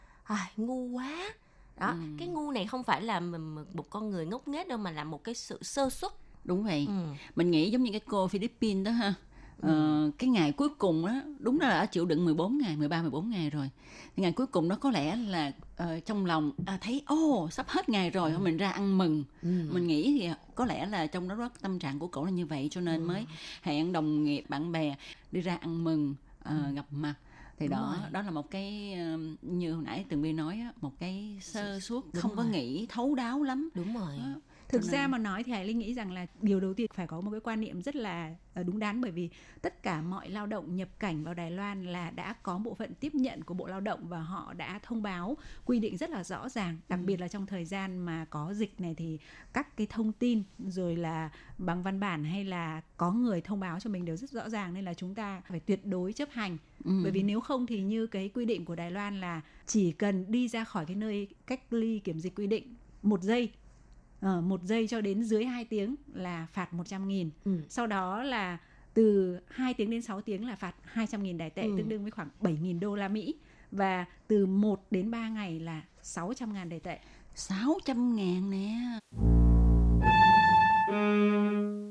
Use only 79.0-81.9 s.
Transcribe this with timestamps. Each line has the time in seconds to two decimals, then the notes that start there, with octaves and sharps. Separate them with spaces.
79.17 A#1
80.05 A5
80.90 G#3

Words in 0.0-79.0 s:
à, ngu quá. Đó cái ngu này không phải là một con người ngốc nghếch đâu mà là một cái sự sơ suất. Đúng vậy. Ừ. mình nghĩ giống như cái cô Philippines đó ha Ờ, cái ngày cuối cùng đó đúng là đã chịu đựng 14 ngày 13 14 ngày rồi. Ngày cuối cùng đó có lẽ là ờ, trong lòng à, thấy ô sắp hết ngày rồi thôi mình ra ăn mừng. Mình nghĩ thì có lẽ là trong đó rất tâm trạng của cậu là như vậy cho nên mới hẹn đồng nghiệp bạn bè đi ra ăn mừng ờ, gặp mặt. Thì đó đó là một cái như hồi nãy tường vi nói á, một cái sơ suất không có nghĩ thấu đáo lắm. Đúng rồi. Đó. Thực Cho ra nên- mà nói thì Hải Linh nghĩ rằng là điều đầu tiên phải có một cái quan niệm rất là ờ, đúng đắn. Bởi vì tất cả mọi lao động nhập cảnh vào Đài Loan là đã có bộ phận tiếp nhận của Bộ Lao động và họ đã thông báo quy định rất là rõ ràng, đặc biệt là trong thời gian mà có dịch này thì các cái thông tin rồi là bằng văn bản hay là có người thông báo cho mình đều rất rõ ràng. Nên là chúng ta phải tuyệt đối chấp hành. Bởi vì nếu không thì như cái quy định của Đài Loan là chỉ cần đi ra khỏi cái nơi cách ly kiểm dịch quy định một giây Ờ, một giây cho đến dưới 2 tiếng là phạt 100 nghìn. Ừ. Sau đó là từ 2 tiếng đến 6 tiếng là phạt 200 nghìn đài tệ, Ừ. tương đương với khoảng 7 nghìn đô la Mỹ. Và từ 1 đến 3 ngày là 600 ngàn đài tệ. 600 ngàn nè